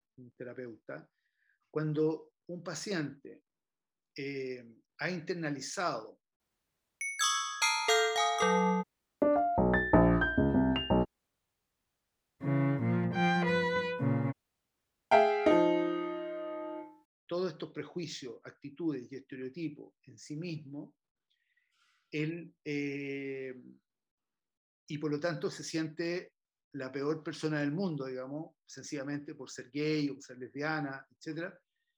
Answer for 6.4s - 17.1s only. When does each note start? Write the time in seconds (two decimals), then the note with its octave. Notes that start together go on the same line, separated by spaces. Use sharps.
7.01 C#7
7.19 C#6 D#6 E6 G#6
7.62 A5 A#5 D#6 F6 C7
7.88 A4 F5 F6 G6
8.16 F5 G#5 D#6
8.38 F#3 A4 D#6
9.22 D4
9.36 F5
9.58 B1
9.74 A6
9.93 A#1
10.21 G6
10.38 C#2
10.54 C2
10.76 F7
10.90 B1
12.42 C#3 E3
12.83 A#2 F3
13.15 F3 G5
13.46 B4
14.00 A#2 C#3
15.11 G#4 E5 F5 G5
15.46 F3 D#4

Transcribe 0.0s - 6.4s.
terapeuta, cuando un paciente eh, ha internalizado